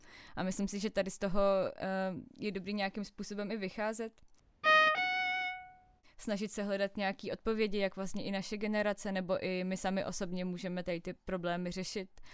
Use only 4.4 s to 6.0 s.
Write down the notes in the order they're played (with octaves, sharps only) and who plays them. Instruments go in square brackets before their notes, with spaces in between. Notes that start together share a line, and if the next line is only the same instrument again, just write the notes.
[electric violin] D#5
F#5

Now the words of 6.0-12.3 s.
snažit se hledat nějaké odpovědi, jak vlastně i naše generace nebo i my sami osobně můžeme tady ty problémy řešit,